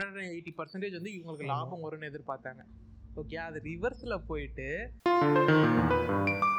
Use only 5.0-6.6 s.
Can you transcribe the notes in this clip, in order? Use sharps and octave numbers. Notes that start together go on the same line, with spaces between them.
F4
D3
C5
D#3
A#2
E2
B4
G2
D7
D6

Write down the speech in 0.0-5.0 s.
hundred eighty percentage வந்து இவங்களுக்கு. லாபம் வரும்னு எதிர்பார்த்தாங்க ஓகே அது ரிவர்ஸில் போயிட்டு